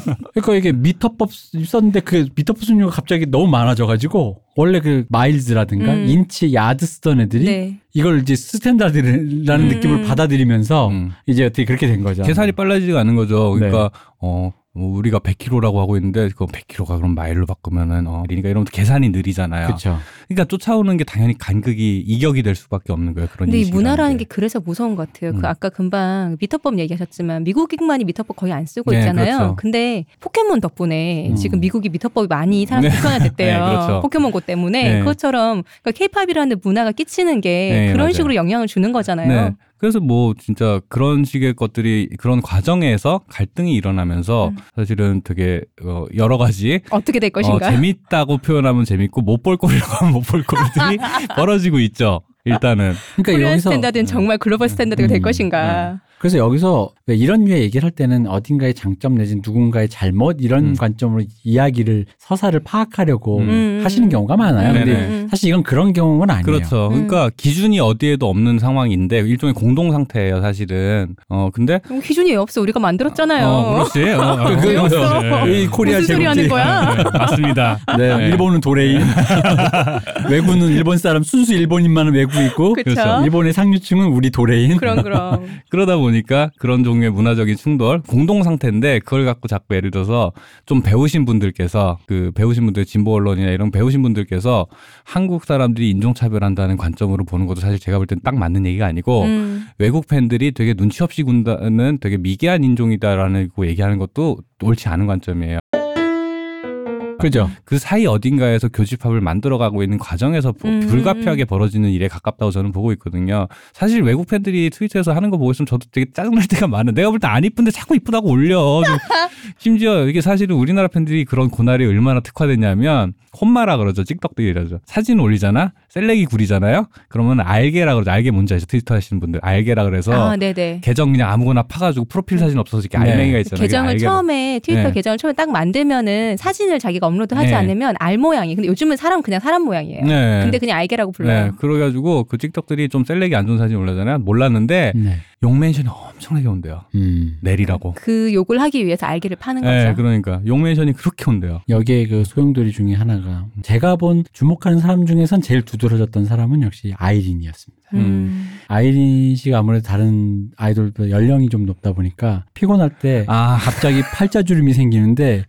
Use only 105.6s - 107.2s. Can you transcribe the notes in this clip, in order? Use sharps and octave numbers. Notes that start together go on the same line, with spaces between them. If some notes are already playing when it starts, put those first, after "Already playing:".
D4
E4
B3
A#3
A#3